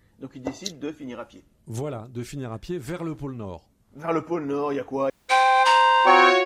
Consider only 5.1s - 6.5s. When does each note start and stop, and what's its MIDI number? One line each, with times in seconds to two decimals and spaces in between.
5.30 6.06 72
5.30 5.63 79
5.66 6.19 82
6.06 6.29 60
6.06 6.42 65
6.06 6.42 66
6.06 6.42 73
6.06 6.29 79
6.06 6.29 85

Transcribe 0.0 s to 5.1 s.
Donc il décide de finir à pied. Voilà, de finir à pied vers le pôle Nord. Vers le pôle Nord, il y a quoi?